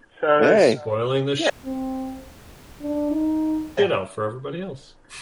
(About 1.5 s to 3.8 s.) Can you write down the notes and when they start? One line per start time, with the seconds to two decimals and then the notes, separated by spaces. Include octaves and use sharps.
1.65 C4
2.81 D4
3.11 D#4